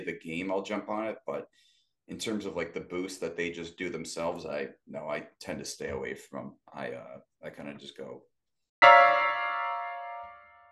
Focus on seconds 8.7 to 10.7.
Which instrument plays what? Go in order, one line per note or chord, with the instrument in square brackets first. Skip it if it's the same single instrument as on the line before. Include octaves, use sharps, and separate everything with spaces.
[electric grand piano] C#5 D5 F5 A#5 E6 B6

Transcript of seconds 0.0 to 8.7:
of the game." I'll jump on it, but in terms of like the boost that they just do themselves, I no, I tend to stay away from. I uh, I kind of just go